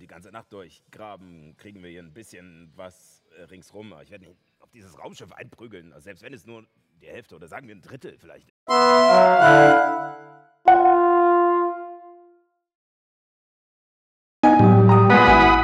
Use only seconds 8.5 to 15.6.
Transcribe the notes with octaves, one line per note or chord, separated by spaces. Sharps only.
B3 E5 C6
F#3 F5
D3 E4 F#5
F4 F#5
B3 D#4 F#5 G#5
A2 F#3 G3
A#5 D#6
A#2 G#3 B3 F#5 B5 D#6
G#1 E4 G#5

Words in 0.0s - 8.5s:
die ganze Nacht durchgraben, kriegen wir hier ein bisschen was äh, ringsrum. Aber ich werde nicht auf dieses Raumschiff einprügeln. Also, selbst wenn es nur die Hälfte oder sagen wir ein Drittel vielleicht